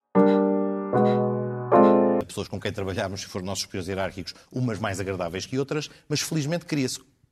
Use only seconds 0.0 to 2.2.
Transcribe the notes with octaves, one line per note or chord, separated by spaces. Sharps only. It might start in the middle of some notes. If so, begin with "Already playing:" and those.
G3 A#3 D4
B2 G#3 B3
G#3 C4 F4 A4 D5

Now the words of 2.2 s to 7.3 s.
a pessoas com quem trabalhámos, que foram nossos superiores hierárquicos, umas mais agradáveis que outras, mas felizmente cria-se